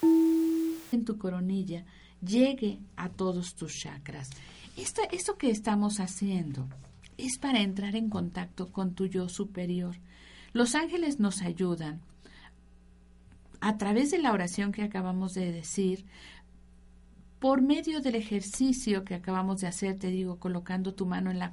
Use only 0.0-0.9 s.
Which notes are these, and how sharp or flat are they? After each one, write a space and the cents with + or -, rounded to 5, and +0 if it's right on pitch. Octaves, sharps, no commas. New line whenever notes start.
E4 -25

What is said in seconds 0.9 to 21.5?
en tu coronilla llegue a todos tus chakras. Esto, esto que estamos haciendo es para entrar en contacto con tu yo superior. Los ángeles nos ayudan a través de la oración que acabamos de decir, por medio del ejercicio que acabamos de hacer, te digo, colocando tu mano en la